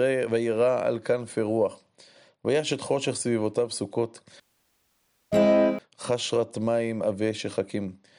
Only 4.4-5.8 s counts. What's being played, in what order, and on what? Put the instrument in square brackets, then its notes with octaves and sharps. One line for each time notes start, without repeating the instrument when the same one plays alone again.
[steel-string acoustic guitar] G#3 C4 E4 [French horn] D#5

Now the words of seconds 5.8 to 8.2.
חשרת מים עבה שחקים.